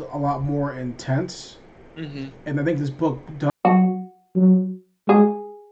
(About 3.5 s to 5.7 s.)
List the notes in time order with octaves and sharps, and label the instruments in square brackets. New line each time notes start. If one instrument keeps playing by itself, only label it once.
[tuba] F#3 [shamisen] F#4
[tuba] F#3
[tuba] G#3 [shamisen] G#4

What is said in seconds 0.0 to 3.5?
a lot more intense, Mhm. and I think this book